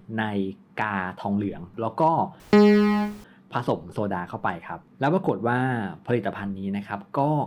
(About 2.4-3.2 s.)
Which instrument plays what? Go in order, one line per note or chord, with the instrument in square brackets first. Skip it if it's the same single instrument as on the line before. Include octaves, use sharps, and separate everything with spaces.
[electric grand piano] G#3